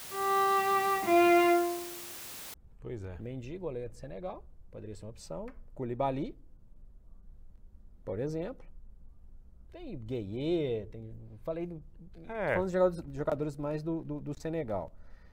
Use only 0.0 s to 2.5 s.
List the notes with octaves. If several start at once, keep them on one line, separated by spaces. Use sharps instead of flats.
G4
F4